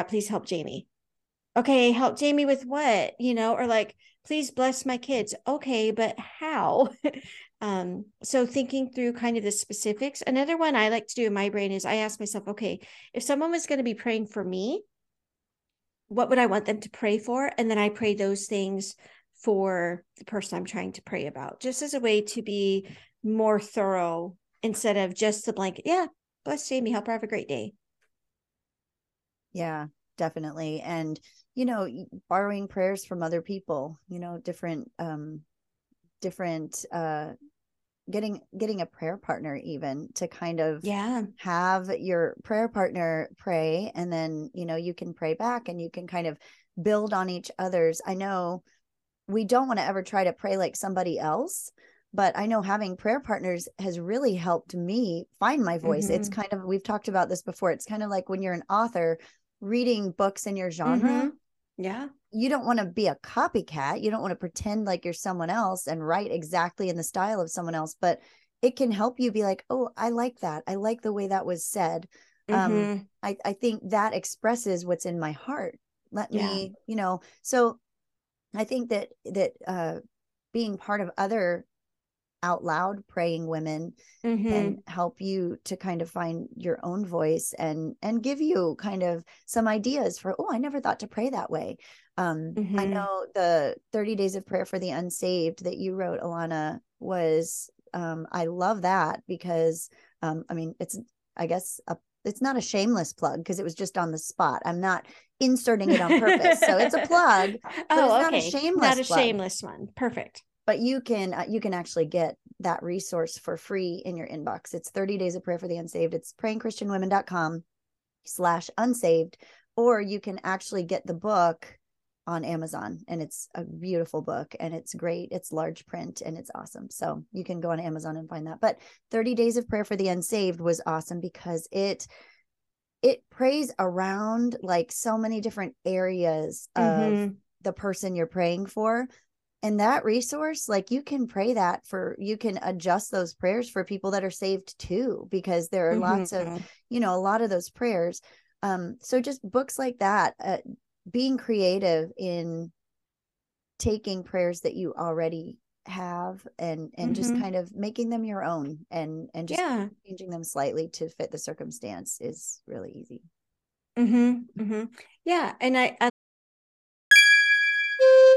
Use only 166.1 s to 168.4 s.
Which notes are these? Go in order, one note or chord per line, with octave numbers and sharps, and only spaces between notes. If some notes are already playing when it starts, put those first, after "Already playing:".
G#6 D7
C5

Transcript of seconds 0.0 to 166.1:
please help Jamie. Okay, help Jamie with what? You know, or like, please bless my kids. Okay, but how? um, so thinking through kind of the specifics. Another one I like to do in my brain is I ask myself, okay, if someone was going to be praying for me, what would I want them to pray for? And then I pray those things for the person I'm trying to pray about, just as a way to be more thorough instead of just the blanket. Yeah, bless Jamie, help her have a great day. Yeah. definitely. And, you know, borrowing prayers from other people, you know, different, um, different, uh, getting getting a prayer partner even to kind of yeah have your prayer partner pray and then you know you can pray back and you can kind of build on each other's i know we don't want to ever try to pray like somebody else but i know having prayer partners has really helped me find my voice mm-hmm. it's kind of we've talked about this before it's kind of like when you're an author reading books in your genre mm-hmm. yeah you don't want to be a copycat. You don't want to pretend like you're someone else and write exactly in the style of someone else, but it can help you be like, oh, I like that. I like the way that was said. Um, mm-hmm. Um, I, I think that expresses what's in my heart. Let yeah. me, you know, so I think that that uh being part of other out loud praying women mm-hmm. and help you to kind of find your own voice and and give you kind of some ideas for oh i never thought to pray that way um mm-hmm. i know the 30 days of prayer for the unsaved that you wrote alana was um i love that because um i mean it's i guess a it's not a shameless plug because it was just on the spot. I'm not inserting it on purpose. so it's a plug. oh, okay. Not a shameless, not a shameless one. Perfect but you can uh, you can actually get that resource for free in your inbox it's 30 days of prayer for the unsaved it's prayingchristianwomen.com slash unsaved or you can actually get the book on amazon and it's a beautiful book and it's great it's large print and it's awesome so you can go on amazon and find that but 30 days of prayer for the unsaved was awesome because it it prays around like so many different areas mm-hmm. of the person you're praying for and that resource like you can pray that for you can adjust those prayers for people that are saved too because there are mm-hmm. lots of mm-hmm. you know a lot of those prayers um so just books like that uh, being creative in taking prayers that you already have and and mm-hmm. just kind of making them your own and and just yeah. changing them slightly to fit the circumstance is really easy Mm-hmm, mm-hmm. Yeah, and I I